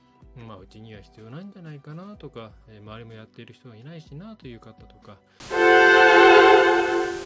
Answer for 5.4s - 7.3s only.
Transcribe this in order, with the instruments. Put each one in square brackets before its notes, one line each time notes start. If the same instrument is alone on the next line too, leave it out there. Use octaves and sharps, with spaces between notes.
[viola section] F4 G4 A4 C5 F#5 A5